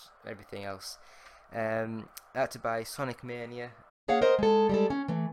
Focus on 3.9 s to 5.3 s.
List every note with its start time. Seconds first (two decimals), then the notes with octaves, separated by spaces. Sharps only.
4.08 A#3 G#4 C#5 F5 F#5
4.22 A#4 C5 D#5
4.39 G#3 A4
4.69 G3 G#3 A4
4.90 C#4
5.08 E3 A3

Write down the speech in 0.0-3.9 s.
everything else. Um, I had to buy Sonic Mania,